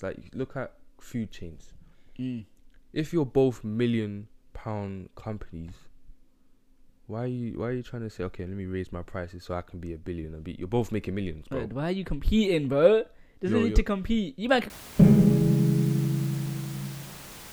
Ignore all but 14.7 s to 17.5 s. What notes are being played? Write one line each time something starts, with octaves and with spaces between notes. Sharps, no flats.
C#3 E3 G3 G#3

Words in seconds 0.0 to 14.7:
Like you look at food chains. Mm. If you're both million pound companies, why are you why are you trying to say okay, let me raise my prices so I can be a billion and be? You're both making millions, bro. Bro, why are you competing, bro? There's no need to compete. You man can